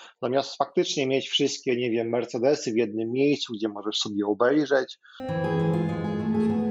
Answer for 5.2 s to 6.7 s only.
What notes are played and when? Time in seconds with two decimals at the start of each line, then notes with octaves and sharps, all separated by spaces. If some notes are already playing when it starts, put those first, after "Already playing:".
Already playing: C4
5.29 E3
5.44 G#4
5.59 G#3
5.73 F4
5.89 G#3
6.04 G#4
6.19 A3
6.34 G#4
6.49 B3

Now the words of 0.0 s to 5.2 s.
zamiast faktycznie mieć wszystkie, nie wiem, Mercedesy w jednym miejscu, gdzie możesz sobie obejrzeć,